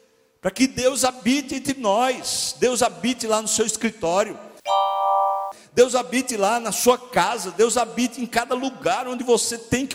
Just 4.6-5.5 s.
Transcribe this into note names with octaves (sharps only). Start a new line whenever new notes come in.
D5 F5 G5 A#5 B5 D6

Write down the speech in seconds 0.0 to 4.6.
para que Deus habite entre nós, Deus habite lá no seu escritório,